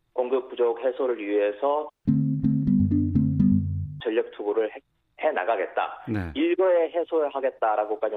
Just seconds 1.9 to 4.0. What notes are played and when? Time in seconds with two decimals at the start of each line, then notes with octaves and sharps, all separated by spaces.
2.07 D3 A3 C4
2.43 D3 A3 C4
2.67 G3 B3
2.80 F#2
2.91 B3 D4
3.15 D3 A3 C4
3.39 G3 B3
3.51 F#2